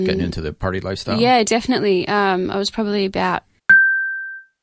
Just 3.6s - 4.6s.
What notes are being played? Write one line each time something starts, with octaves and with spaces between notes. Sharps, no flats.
G6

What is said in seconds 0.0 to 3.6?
Getting into the party lifestyle? Yeah, definitely. Um, I was probably about